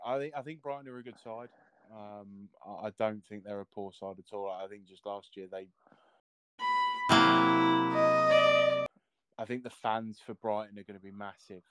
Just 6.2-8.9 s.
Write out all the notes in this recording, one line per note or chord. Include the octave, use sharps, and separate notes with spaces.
B5
C3 F#3 A#3 E4
D#5
D5